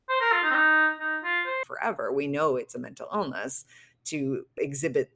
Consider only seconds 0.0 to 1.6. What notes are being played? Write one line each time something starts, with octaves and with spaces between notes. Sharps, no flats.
C5
A#4
F4
D#4
C4
D#4
D#4
F4
C5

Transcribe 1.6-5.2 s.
forever. We know it's a mental illness to exhibit